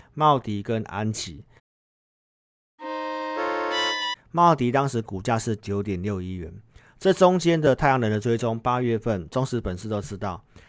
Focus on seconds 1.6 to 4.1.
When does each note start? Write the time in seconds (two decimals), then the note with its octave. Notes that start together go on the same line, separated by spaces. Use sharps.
2.81 D#4 C5
3.36 F4 A4 C#5
3.71 B5 A6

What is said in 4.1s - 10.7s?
茂迪当时股价是九点六一元。这中间的太阳能的追踪，八月份忠实粉丝都知道，